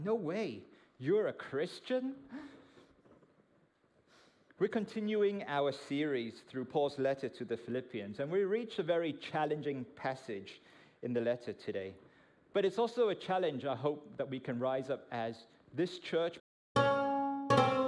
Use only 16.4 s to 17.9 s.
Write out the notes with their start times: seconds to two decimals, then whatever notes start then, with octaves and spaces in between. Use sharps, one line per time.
16.76 C#4
17.50 C#4
17.57 C4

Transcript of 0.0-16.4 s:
No way. You're a Christian? We're continuing our series through Paul's letter to the Philippians, and we reach a very challenging passage in the letter today. But it's also a challenge, I hope, that we can rise up as this church,